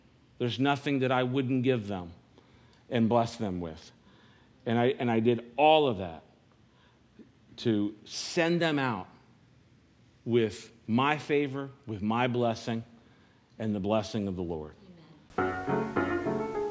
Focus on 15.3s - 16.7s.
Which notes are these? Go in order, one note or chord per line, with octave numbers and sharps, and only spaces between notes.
F#2 F#4
C#3 F#3 A3
F#2 F4
F4
C#3 F#3 A3 E4
A4
G#4